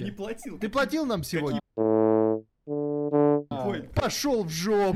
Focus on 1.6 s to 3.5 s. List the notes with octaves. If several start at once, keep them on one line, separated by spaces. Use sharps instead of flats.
A2
D3
D3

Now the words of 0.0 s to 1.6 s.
Ты не платил. Ты платил нам сегодня.